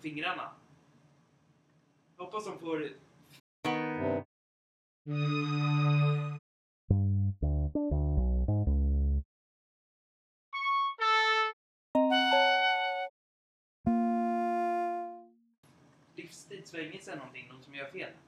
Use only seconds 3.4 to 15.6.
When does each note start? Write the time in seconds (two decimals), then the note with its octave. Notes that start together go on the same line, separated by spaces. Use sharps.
3.65 D#3 B3
3.97 G2 C3
5.05 D3 D#6
6.90 G2
7.42 D2
7.75 D4
7.91 D2
8.17 B1
8.48 G#2
8.67 C#2
10.54 C#6
11.00 A4
11.95 C4 D#5 A#5
12.10 F#5
12.31 C#5 A5
13.87 A#3 F4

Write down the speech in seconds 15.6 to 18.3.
livstidsfängelse eller någonting, de som gör fel.